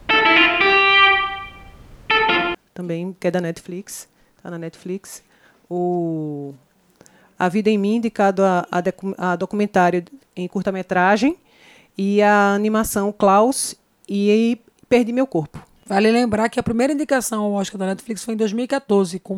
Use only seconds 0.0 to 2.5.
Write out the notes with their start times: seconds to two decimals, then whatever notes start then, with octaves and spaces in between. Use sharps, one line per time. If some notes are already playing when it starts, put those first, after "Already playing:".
0.11 A4
0.26 E4
0.36 F4
0.61 G4
2.11 A4
2.29 F4